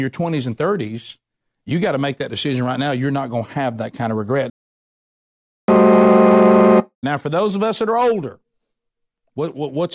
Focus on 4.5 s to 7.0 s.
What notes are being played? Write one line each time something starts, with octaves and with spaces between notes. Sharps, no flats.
G3 A3 F#4 C5 D#5